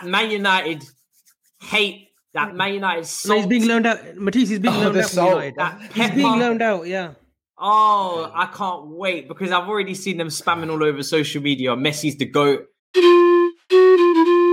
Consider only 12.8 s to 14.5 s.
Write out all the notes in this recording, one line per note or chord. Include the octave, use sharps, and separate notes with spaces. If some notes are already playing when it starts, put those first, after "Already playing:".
F#4
F4
F#4
F4
E4
F4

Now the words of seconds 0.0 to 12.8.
Man United hate that Man United. No, he's being loaned out. Matisse is being oh, loaned out. That he's being loaned out. Yeah. Oh, I can't wait because I've already seen them spamming all over social media. Messi's the goat.